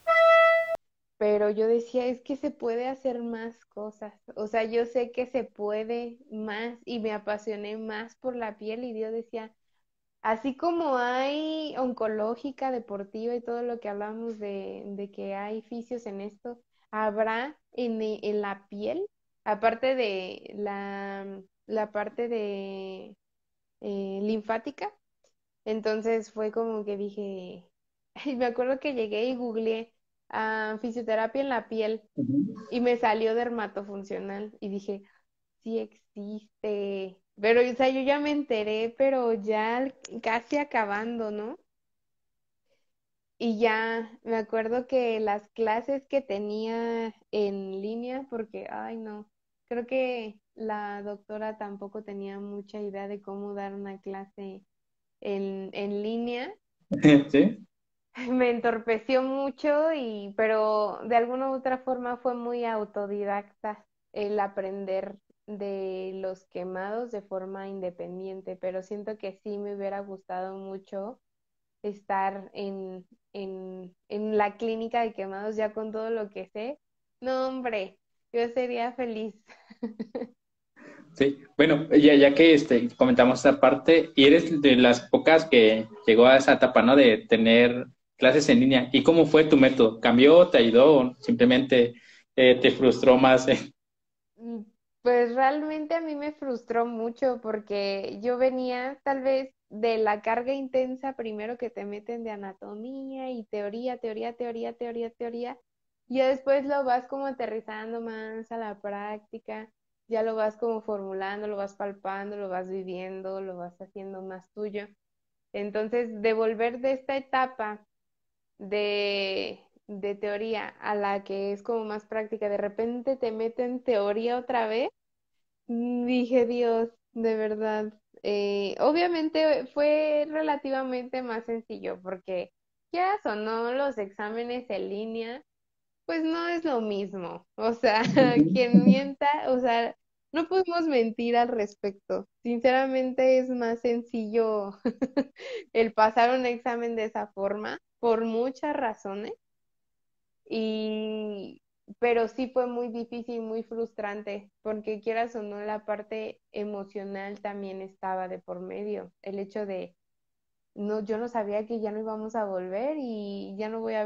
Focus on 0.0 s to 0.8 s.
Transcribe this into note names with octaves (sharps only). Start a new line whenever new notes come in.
E5